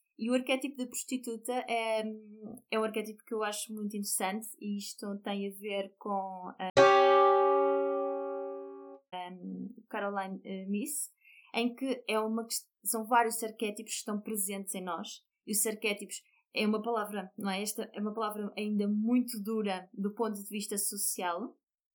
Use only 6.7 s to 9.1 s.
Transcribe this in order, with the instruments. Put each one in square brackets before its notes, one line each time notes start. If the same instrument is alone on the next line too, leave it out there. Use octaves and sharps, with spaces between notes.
[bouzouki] C#4 G4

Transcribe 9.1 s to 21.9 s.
um, Caroline uh, Miss, em que é uma, são vários arquétipos que estão presentes em nós. E os arquétipos é uma palavra, não é? Esta é uma palavra ainda muito dura do ponto de vista social,